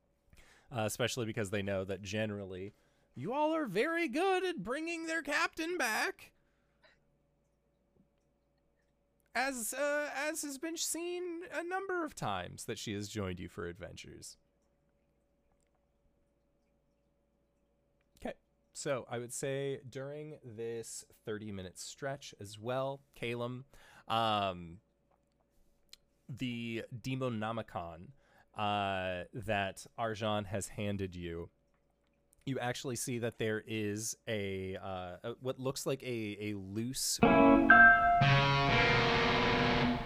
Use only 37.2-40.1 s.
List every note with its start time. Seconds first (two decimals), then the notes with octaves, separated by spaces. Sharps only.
37.23 A#3 C#4 E4
37.70 F5 E6 G6
38.22 C#3
38.69 B2 A#3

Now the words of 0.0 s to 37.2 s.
Uh, especially because they know that generally, you all are very good at bringing their captain back. As uh, as has been seen a number of times that she has joined you for adventures. Okay, so I would say during this 30 minute stretch as well, Calum, um, the Demonomicon uh, that Arjan has handed you, you actually see that there is a, uh, a what looks like a, a loose